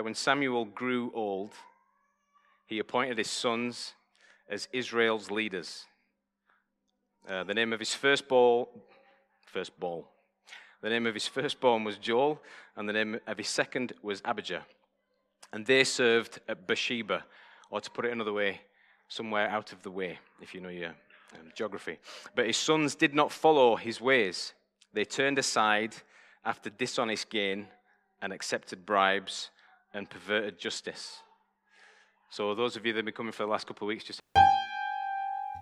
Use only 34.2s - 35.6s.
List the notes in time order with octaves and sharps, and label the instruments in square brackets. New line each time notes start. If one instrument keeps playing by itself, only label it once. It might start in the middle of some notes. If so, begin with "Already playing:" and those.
[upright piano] G5 G#5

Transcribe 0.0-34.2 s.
When Samuel grew old, he appointed his sons as Israel's leaders. Uh, the name of his first ball, first firstborn, the name of his firstborn was Joel, and the name of his second was Abijah. And they served at Beersheba, or to put it another way, somewhere out of the way, if you know your um, geography. But his sons did not follow his ways. They turned aside after dishonest gain and accepted bribes and perverted justice. So, those of you that have been coming for the last couple of weeks, just